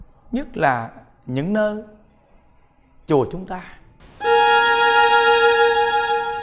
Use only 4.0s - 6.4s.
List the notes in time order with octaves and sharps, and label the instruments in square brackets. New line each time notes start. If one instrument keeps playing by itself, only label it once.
[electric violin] A#4 G#5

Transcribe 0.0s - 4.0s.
Nhất là những nơi chùa chúng ta.